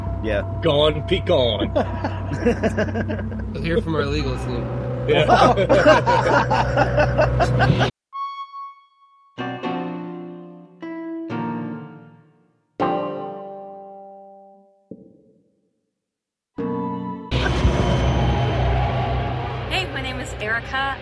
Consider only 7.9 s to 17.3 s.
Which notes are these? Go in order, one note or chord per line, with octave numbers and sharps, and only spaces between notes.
C#6
B1 C4 F#4 D5
F3 C4 D4 F4 F#4 C5
E4
A#2 D3 D#3 F3 A#3
D3 F3 G3 C4
F#2 B2 F#3 A#3 C#4 A4 A#4 B5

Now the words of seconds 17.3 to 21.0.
Hey, my name is Erica.